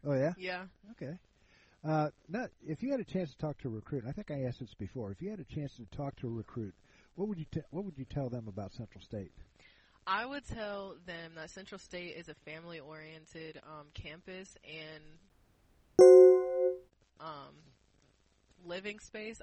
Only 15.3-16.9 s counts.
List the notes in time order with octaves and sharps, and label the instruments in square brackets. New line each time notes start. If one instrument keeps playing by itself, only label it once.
[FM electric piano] F#4 C5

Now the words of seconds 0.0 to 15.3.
Oh yeah. Yeah. Okay. Uh, now, if you had a chance to talk to a recruit, I think I asked this before. If you had a chance to talk to a recruit, what would you t- what would you tell them about Central State? I would tell them that Central State is a family-oriented um, campus and